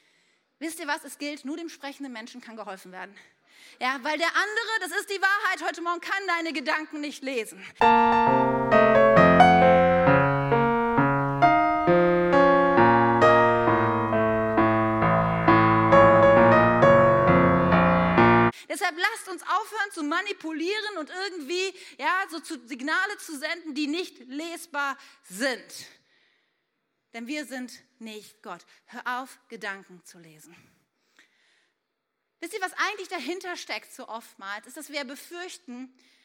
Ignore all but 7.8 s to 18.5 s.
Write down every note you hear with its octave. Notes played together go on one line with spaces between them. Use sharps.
A#3 A5
A5
C3
A3 D#5
C#5
F2 D#5
F#5
C4
C#3
A#3
C#3
D#4 F5
F3
C#4
A#2
A#3 D#5
A2
A3
A2
A1
A2
A#1 C#5
C#5
A#2
D#5
F#1 C#5
F2
A#1
A#2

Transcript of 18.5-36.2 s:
Deshalb lasst uns aufhören zu manipulieren und irgendwie, ja, so zu Signale zu senden, die nicht lesbar sind. Denn wir sind nicht Gott. Hör auf, Gedanken zu lesen. Wisst ihr, was eigentlich dahinter steckt so oftmals, ist, dass wir befürchten,